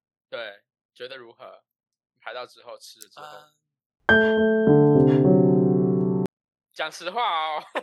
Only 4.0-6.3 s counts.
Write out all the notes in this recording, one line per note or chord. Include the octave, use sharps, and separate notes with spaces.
A3 G6
A3
D3
C3
F#3